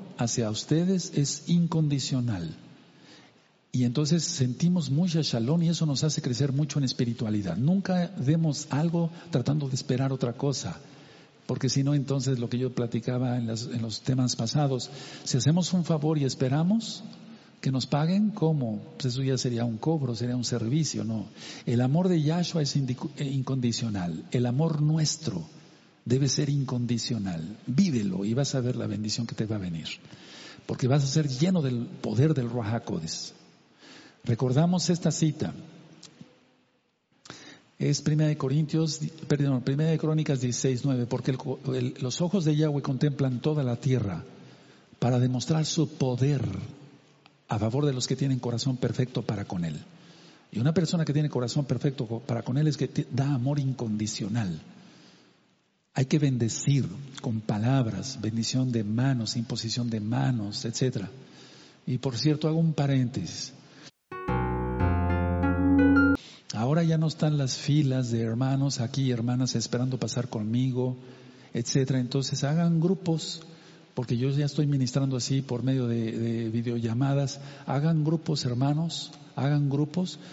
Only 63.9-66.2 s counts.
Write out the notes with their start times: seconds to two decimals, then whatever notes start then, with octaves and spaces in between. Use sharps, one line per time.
64.12 F#4
64.28 B1
64.80 F2
65.10 F4
65.43 C#4
65.78 B4
65.96 F6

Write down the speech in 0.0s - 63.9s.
hacia ustedes es incondicional. Y entonces sentimos mucha shalom y eso nos hace crecer mucho en espiritualidad. Nunca demos algo tratando de esperar otra cosa. Porque si no, entonces lo que yo platicaba en, los temas pasados, si hacemos un favor y esperamos que nos paguen, ¿cómo? Pues eso ya sería un cobro, sería un servicio, no. El amor de Yahshua es incondicional. El amor nuestro debe ser incondicional. Vívelo y vas a ver la bendición que te va a venir. Porque vas a ser lleno del poder del Ruajacodes. Recordamos esta cita. Es Primera de Corintios, perdón, Primera de Crónicas 16, 9, porque los ojos de Yahweh contemplan toda la tierra para demostrar su poder a favor de los que tienen corazón perfecto para con Él. Y una persona que tiene corazón perfecto para con Él es que da amor incondicional. Hay que bendecir con palabras, bendición de manos, imposición de manos, etc. Y por cierto, hago un paréntesis.